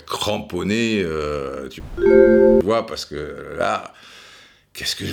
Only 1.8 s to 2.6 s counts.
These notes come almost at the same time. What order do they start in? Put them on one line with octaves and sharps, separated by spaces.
F4 G4 A3 C5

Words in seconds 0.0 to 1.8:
cramponné, tu